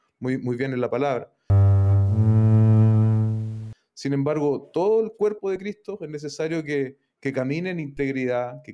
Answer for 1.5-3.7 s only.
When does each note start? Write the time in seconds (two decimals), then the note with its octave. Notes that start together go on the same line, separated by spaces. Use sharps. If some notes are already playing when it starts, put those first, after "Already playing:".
Already playing: G2
2.11 A2